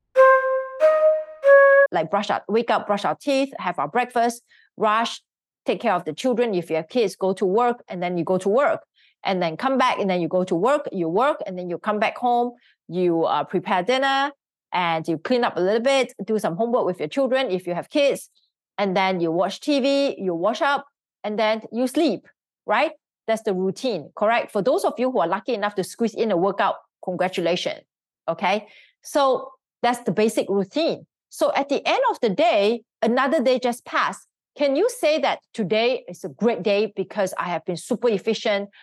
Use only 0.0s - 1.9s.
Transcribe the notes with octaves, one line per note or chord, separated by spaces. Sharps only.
C5
D#5
C#5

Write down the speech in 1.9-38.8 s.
like brush our, wake up, brush our teeth, have our breakfast, rush, take care of the children. If you have kids, go to work, and then you go to work, and then come back, and then you go to work, you work, and then you come back home, you uh, prepare dinner, and you clean up a little bit, do some homework with your children if you have kids, and then you watch TV, you wash up, and then you sleep, right? That's the routine, correct? For those of you who are lucky enough to squeeze in a workout, congratulations. Okay. So that's the basic routine. So at the end of the day, another day just passed. Can you say that today is a great day because I have been super efficient?